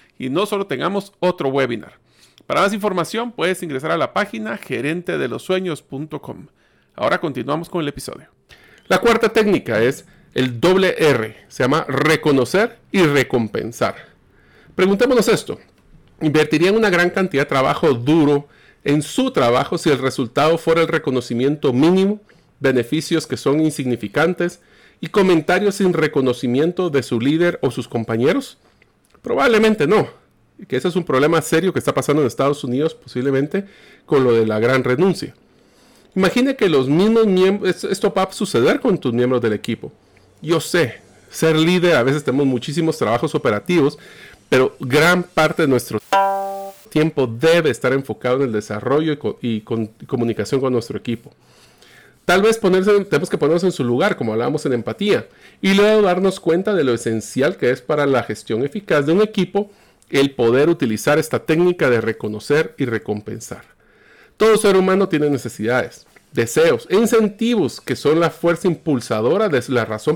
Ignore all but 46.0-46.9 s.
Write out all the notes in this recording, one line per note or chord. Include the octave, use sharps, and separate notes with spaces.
G3